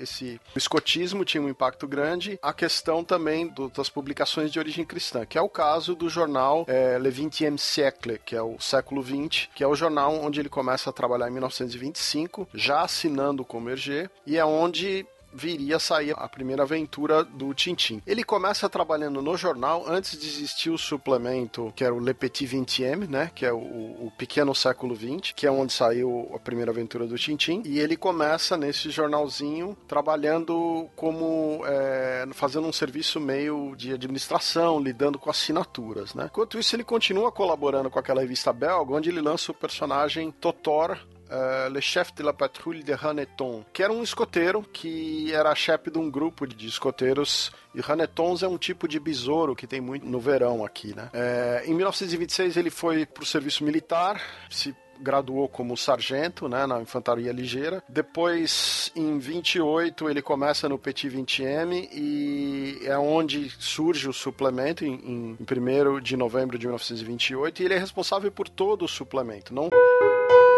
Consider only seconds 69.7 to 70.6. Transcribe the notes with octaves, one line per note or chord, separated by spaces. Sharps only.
B4
G#4
B4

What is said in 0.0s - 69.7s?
Esse escotismo tinha um impacto grande, a questão também do, das publicações de origem cristã, que é o caso do jornal é, Le XXe siècle, que é o século XX, que é o jornal onde ele começa a trabalhar em 1925, já assinando como Hergé, e é onde viria a sair a primeira aventura do Tintin. Ele começa trabalhando no jornal antes de existir o suplemento que era o Le Petit Vingtième, né, que é o, o Pequeno Século XX, que é onde saiu a primeira aventura do Tintin. E ele começa nesse jornalzinho trabalhando como é, fazendo um serviço meio de administração, lidando com assinaturas, né. Enquanto isso ele continua colaborando com aquela revista belga, onde ele lança o personagem Totor uh, Le Chef de la Patrouille de Hanneton, que era um escoteiro que era chefe de um grupo de escoteiros. E Hanetons é um tipo de besouro que tem muito no verão aqui, né? É, em 1926 ele foi para o serviço militar, se graduou como sargento, né, na infantaria ligeira. Depois, em 28, ele começa no Petit 20M e é onde surge o suplemento em, em 1 de novembro de 1928 e ele é responsável por todo o suplemento, não